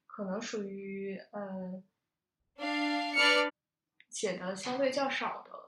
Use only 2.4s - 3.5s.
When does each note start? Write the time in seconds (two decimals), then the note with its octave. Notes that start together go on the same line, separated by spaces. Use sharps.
2.58 D4 F5
3.15 D4 B4 D5 F6 C#7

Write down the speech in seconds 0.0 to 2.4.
可能属于呃